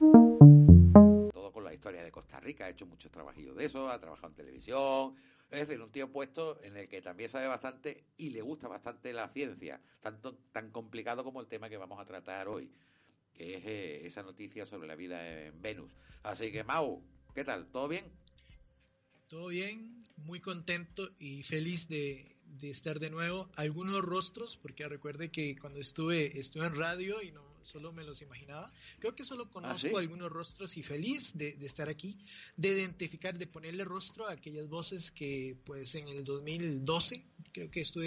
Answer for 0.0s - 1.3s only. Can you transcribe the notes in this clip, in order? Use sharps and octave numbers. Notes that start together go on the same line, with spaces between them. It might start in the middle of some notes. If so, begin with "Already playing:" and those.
Already playing: D#4
A#3
D3
F2
G#3